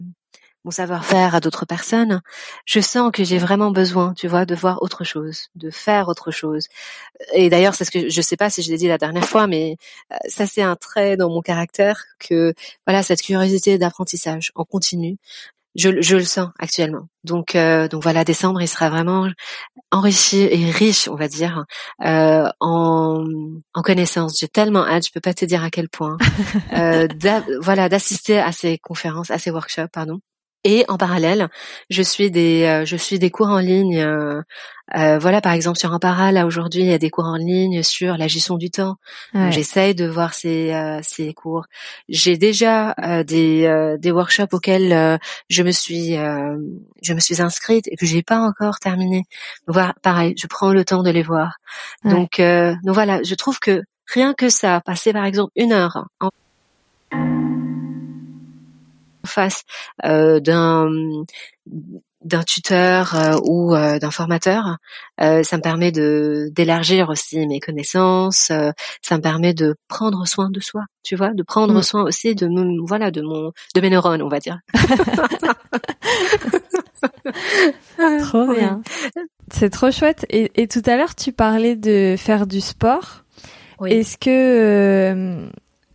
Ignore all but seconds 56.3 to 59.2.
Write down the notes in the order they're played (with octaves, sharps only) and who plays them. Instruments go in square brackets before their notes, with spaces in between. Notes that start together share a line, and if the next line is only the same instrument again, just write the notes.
[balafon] D#3 B3 C4 D#4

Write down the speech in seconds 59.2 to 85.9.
face d'un d'un tuteur euh, ou euh, d'un formateur, euh, ça me permet de d'élargir aussi mes connaissances, ça me permet de prendre soin de soi, tu vois, de prendre mm. soin aussi de mon voilà de mon de mes neurones, on va dire. trop bien. C'est trop chouette. Et, et tout à l'heure, tu parlais de faire du sport. Oui. Est-ce que